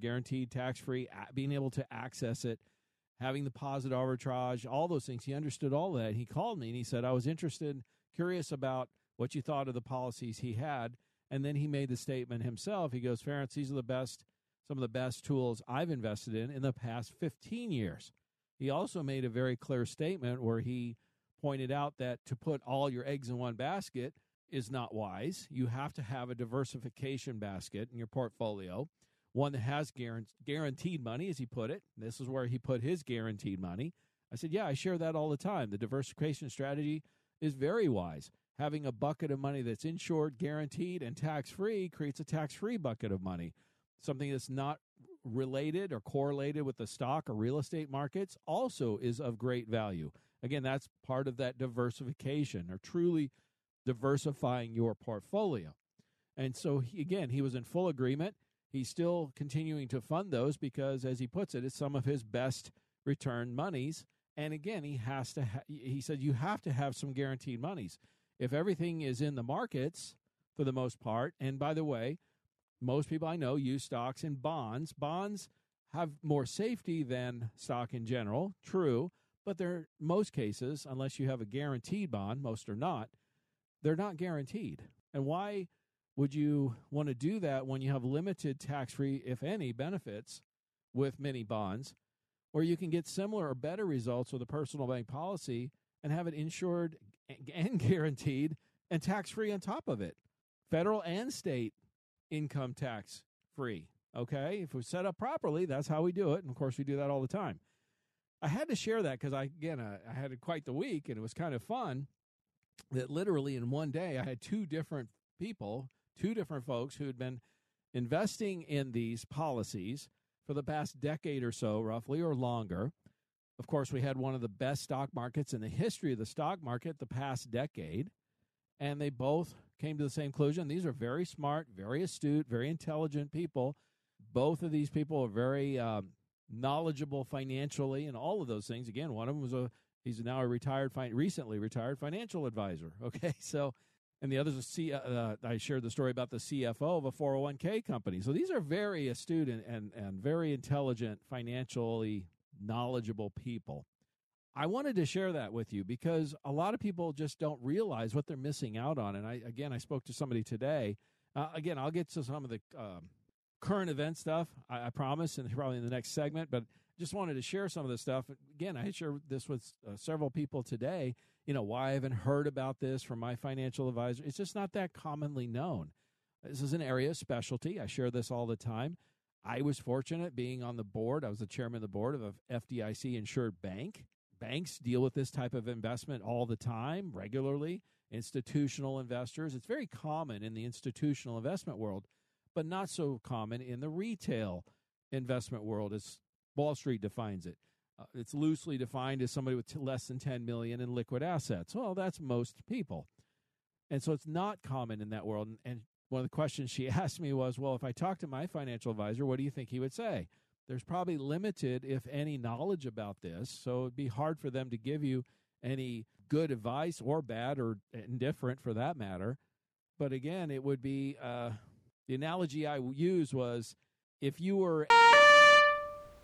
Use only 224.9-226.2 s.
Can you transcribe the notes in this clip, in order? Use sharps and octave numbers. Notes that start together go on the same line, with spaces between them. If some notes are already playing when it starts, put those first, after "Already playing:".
Already playing: A#4
D5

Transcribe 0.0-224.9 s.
guaranteed, tax free, being able to access it, having the positive arbitrage, all those things. He understood all that. He called me and he said, I was interested, curious about what you thought of the policies he had. And then he made the statement himself. He goes, Ferenc, these are the best, some of the best tools I've invested in in the past 15 years. He also made a very clear statement where he pointed out that to put all your eggs in one basket is not wise. You have to have a diversification basket in your portfolio, one that has guaranteed money, as he put it. This is where he put his guaranteed money. I said, Yeah, I share that all the time. The diversification strategy is very wise having a bucket of money that's insured, guaranteed, and tax free creates a tax free bucket of money. Something that's not related or correlated with the stock or real estate markets also is of great value. Again, that's part of that diversification or truly diversifying your portfolio. And so, he, again, he was in full agreement. He's still continuing to fund those because, as he puts it, it's some of his best return monies. And again, he has to, ha- he said, you have to have some guaranteed monies if everything is in the markets for the most part, and by the way, most people I know use stocks and bonds. Bonds have more safety than stock in general, true, but they're most cases, unless you have a guaranteed bond, most are not, they're not guaranteed. And why would you want to do that when you have limited tax free, if any, benefits with many bonds, or you can get similar or better results with a personal bank policy and have it insured and guaranteed and tax free on top of it. Federal and state income tax free. Okay. If we set up properly, that's how we do it. And of course, we do that all the time. I had to share that because I, again, I, I had quite the week and it was kind of fun that literally in one day I had two different people, two different folks who had been investing in these policies for the past decade or so, roughly, or longer. Of course, we had one of the best stock markets in the history of the stock market the past decade, and they both came to the same conclusion. These are very smart, very astute, very intelligent people. Both of these people are very um, knowledgeable financially and all of those things. Again, one of them was a he's now a retired, recently retired financial advisor. Okay, so and the other's a C. Uh, uh I shared the story about the CFO of a 401k company. So these are very astute and, and, and very intelligent financially knowledgeable people. I wanted to share that with you because a lot of people just don't realize what they're missing out on. And I, again, I spoke to somebody today. Uh, again, I'll get to some of the uh, current event stuff, I, I, promise, and probably in the next segment. But just wanted to share some of this stuff. Again, I shared this with uh, several people today. You know, why I haven't heard about this from my financial advisor. It's just not that commonly known. This is an area of specialty. I share this all the time. I was fortunate being on the board. I was the chairman of the board of a FDIC insured bank banks deal with this type of investment all the time, regularly. Institutional investors, it's very common in the institutional investment world, but not so common in the retail investment world as Wall Street defines it. Uh, it's loosely defined as somebody with t- less than 10 million in liquid assets. Well, that's most people. And so it's not common in that world. And, and one of the questions she asked me was, well, if I talk to my financial advisor, what do you think he would say? There's probably limited, if any, knowledge about this. So it'd be hard for them to give you any good advice or bad or indifferent for that matter. But again, it would be uh, the analogy I used was if you were